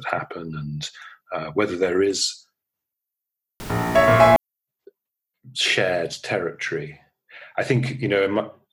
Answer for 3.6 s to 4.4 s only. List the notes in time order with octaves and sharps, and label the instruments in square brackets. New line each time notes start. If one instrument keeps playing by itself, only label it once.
[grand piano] A#1
C#5 E5
A#2
E5 G#5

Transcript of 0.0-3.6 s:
happen and uh, whether there is